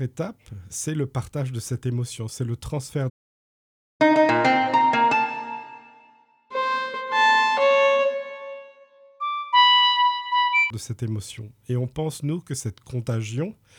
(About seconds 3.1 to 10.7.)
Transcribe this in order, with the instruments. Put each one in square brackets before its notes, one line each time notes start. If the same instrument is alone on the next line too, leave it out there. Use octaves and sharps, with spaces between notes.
[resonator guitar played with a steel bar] D#4
D#4
A#2
C4
A#5
A#3
A5
[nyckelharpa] C5
A5 C6
C#5
[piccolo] D6
B5
B5
D7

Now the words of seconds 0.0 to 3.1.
étape, c'est le partage de cette émotion, c'est le transfert